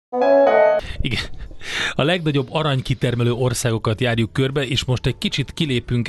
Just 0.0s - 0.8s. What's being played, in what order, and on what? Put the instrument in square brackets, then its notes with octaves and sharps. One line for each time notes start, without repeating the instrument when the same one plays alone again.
[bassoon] B3
[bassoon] C#4 [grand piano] E5 G#5
[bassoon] A3 [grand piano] D#5 F#5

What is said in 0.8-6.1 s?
Igen. A legnagyobb aranykitermelő országokat járjuk körbe, és most egy kicsit kilépünk